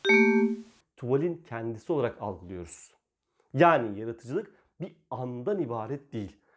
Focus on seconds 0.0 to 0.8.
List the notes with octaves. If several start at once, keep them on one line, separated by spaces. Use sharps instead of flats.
A3 A#3 G4